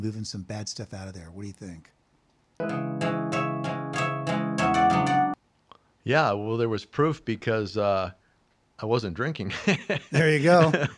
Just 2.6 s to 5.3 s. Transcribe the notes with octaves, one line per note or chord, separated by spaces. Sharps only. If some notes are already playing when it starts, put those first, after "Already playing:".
Already playing: E3 G#3 B4 E5
C#3
E3 G#3 C#4
C#3 C#5 E5
E3 G#3 C#4
C#3 C#5 E5
E3 G#3 C#4
E2 C#5 E5
D5 F#5
C#3 F#3 B3 D4
D5 F#5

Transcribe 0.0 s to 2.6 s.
moving some bad stuff out of there? What do you think?